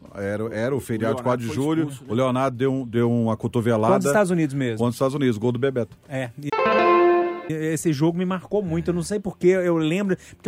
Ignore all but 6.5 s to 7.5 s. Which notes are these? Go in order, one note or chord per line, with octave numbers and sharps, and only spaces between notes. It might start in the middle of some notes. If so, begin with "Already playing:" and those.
A4
C5
A3
C5
F4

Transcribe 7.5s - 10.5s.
esse jogo me marcou muito. Eu não sei porquê, eu lembro. Porque